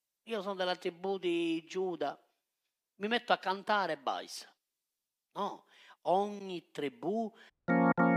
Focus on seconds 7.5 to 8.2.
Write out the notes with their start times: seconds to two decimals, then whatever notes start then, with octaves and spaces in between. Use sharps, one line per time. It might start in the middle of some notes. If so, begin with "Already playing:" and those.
7.68 F3 A#3 C#4
7.98 F3 A#3 C#4